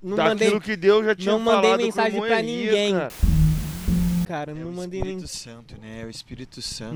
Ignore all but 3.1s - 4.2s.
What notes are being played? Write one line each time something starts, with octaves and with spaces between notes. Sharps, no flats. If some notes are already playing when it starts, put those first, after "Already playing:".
F3
D#3
F3
F3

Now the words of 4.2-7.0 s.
cara. É Não o mandei, nem, Espírito Santo, né? É o Espírito Santo.